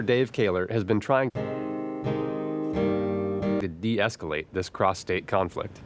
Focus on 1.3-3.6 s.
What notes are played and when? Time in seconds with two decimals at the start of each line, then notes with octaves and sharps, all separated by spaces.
1.35 C3 D#3 G#3 D#4
2.04 C3 D#3 G#3 D#4
2.73 G2 D#3 G3 A#3
3.42 D#3 G3 A#3